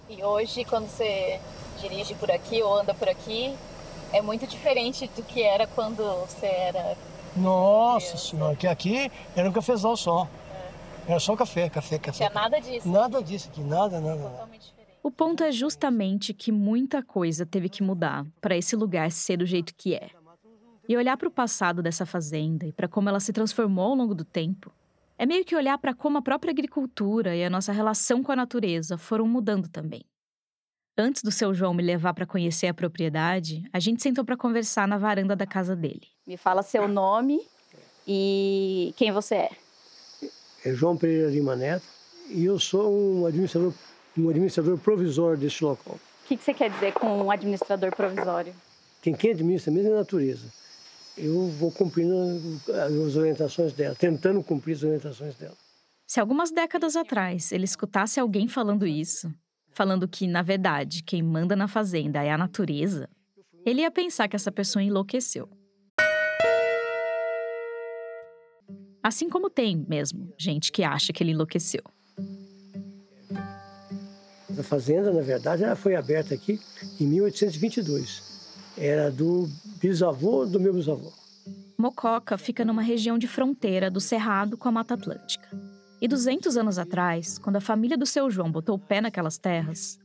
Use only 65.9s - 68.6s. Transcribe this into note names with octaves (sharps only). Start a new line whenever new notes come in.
D#5 F#6 A#6 C#7
A#4 E5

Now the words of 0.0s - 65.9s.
E hoje, quando você dirige por aqui ou anda por aqui, é muito diferente do que era quando você era. Nossa criança. senhora, que aqui era um cafezal só. Era só café, café, café. Tinha nada disso. Nada disso aqui, nada, nada. nada. Totalmente diferente. O ponto é justamente que muita coisa teve que mudar para esse lugar ser do jeito que é. E olhar para o passado dessa fazenda e para como ela se transformou ao longo do tempo é meio que olhar para como a própria agricultura e a nossa relação com a natureza foram mudando também. Antes do seu João me levar para conhecer a propriedade, a gente sentou para conversar na varanda da casa dele. Me fala seu nome e quem você é. É João Pereira Lima Neto e eu sou um administrador, um administrador provisório desse local. O que, que você quer dizer com um administrador provisório? Quem, quem administra mesmo é a natureza. Eu vou cumprindo as orientações dela, tentando cumprir as orientações dela. Se algumas décadas atrás ele escutasse alguém falando isso, falando que, na verdade, quem manda na fazenda é a natureza, ele ia pensar que essa pessoa enlouqueceu.